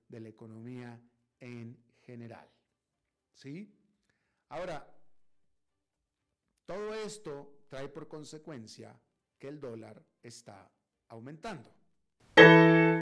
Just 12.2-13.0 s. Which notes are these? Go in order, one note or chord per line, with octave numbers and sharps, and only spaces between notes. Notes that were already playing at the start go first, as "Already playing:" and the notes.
E3 A4 A5 G#6 A#6 G7